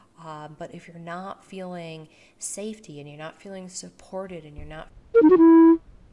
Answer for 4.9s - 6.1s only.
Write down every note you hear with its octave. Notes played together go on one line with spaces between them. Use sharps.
A#4
D#4
F#4
E4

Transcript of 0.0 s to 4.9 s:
Um, but if you're not feeling safety and you're not feeling supported and you're not